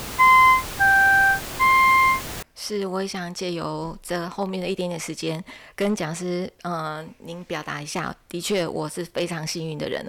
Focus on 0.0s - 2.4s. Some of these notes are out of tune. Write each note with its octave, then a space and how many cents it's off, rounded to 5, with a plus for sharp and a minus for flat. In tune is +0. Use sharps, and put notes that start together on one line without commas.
C6 -20
G5 +0
C6 +10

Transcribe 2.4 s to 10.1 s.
是，我也想借由这后面的一点点时间，跟讲师，嗯，您表达一下。的确，我是非常幸运的人。